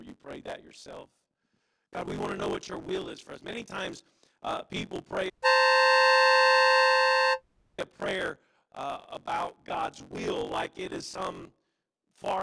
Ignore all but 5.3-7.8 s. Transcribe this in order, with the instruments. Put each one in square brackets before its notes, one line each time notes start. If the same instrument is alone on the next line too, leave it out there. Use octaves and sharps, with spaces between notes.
[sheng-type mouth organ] C5 A5 A#5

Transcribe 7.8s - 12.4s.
a prayer uh, about God's will like it is some far